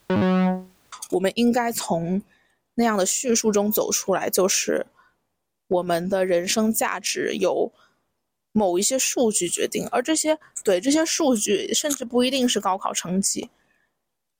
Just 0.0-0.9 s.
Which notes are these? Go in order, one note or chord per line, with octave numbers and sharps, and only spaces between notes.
F#3
G#2
F#3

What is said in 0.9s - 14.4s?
我们应该从那样的叙述中走出来，就是我们的人生价值由某一些数据决定，而这些对这些数据甚至不一定是高考成绩，